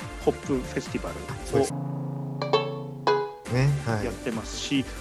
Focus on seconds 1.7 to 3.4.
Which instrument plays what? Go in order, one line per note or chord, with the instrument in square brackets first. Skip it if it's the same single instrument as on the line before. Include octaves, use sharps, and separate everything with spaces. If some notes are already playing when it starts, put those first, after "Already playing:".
Already playing: [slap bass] C#3 E3 B3
[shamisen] D5
A4 C#5
G#4 B4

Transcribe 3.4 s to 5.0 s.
をやってますし、